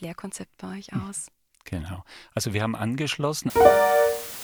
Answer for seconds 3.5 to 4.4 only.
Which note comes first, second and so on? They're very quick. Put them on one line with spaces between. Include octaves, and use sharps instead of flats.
A#4 F#5 D5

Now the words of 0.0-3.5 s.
Lehrkonzept bei euch hm. aus? Genau. Also wir haben angeschlossen